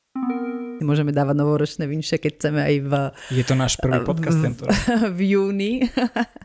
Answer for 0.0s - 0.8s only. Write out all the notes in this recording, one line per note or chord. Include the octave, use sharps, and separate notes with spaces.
C4
B3
A#4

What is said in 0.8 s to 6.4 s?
môžeme dávať novoročné vinše, keď chceme aj v... Je to náš prvý podcast tento V júni.